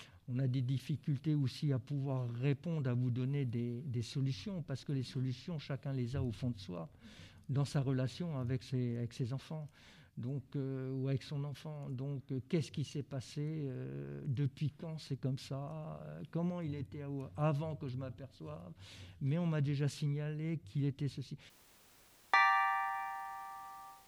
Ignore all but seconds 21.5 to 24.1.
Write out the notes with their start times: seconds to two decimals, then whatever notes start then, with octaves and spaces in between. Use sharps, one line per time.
22.33 G5 A#5 D6 A6 B6